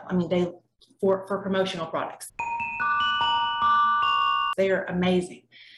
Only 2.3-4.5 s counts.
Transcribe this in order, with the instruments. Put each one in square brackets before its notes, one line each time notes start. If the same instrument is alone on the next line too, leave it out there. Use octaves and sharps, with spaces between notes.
[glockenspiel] A#5 D#7
E7
D6 F#6
F#7
A#5 F#7
D6 F#6
C#6 F7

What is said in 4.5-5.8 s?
They are amazing.